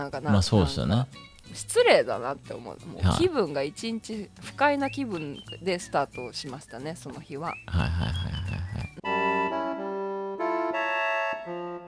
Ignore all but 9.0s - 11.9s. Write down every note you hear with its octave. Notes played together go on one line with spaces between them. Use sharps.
F#2 G3 A5 B5
C#4 E4
G3
E4 F4 A4
C#5 E5 A5 A#5
F3